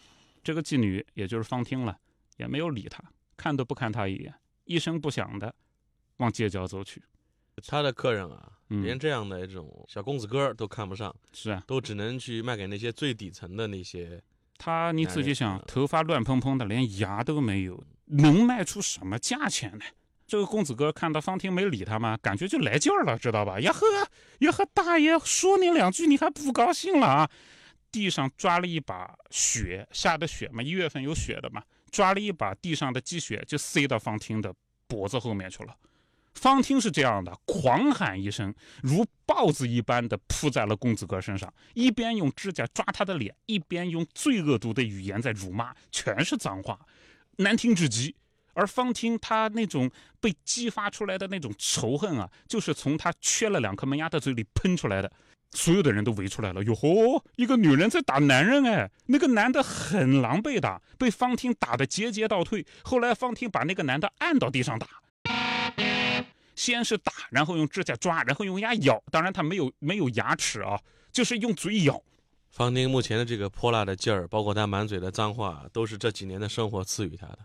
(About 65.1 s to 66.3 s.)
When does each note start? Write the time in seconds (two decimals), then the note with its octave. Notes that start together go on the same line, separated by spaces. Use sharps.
65.26 B3 A#4
65.79 G#3 B3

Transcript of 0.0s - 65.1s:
这个妓女也就是方听了，也没有理他，看都不看他一眼，一声不响的往街角走去。他的客人啊，连这样的一种小公子哥都看不上，是啊，都只能去卖给那些最底层的那些。他你自己想，头发乱蓬蓬的，连牙都没有，能卖出什么价钱呢？这个公子哥看到方婷没理他嘛，感觉就来劲儿了，知道吧？呀呵，呀呵，大爷说你两句，你还不高兴了啊？地上抓了一把雪，下的雪嘛，一月份有雪的嘛，抓了一把地上的积雪，就塞到方婷的脖子后面去了。方婷是这样的，狂喊一声，如豹子一般的扑在了公子哥身上，一边用指甲抓他的脸，一边用最恶毒的语言在辱骂，全是脏话，难听至极。而方汀他那种被激发出来的那种仇恨啊，就是从他缺了两颗门牙的嘴里喷出来的。所有的人都围出来了，哟吼，一个女人在打男人哎！那个男的很狼狈的，被方汀打得节节倒退。后来方汀把那个男的按到地上打，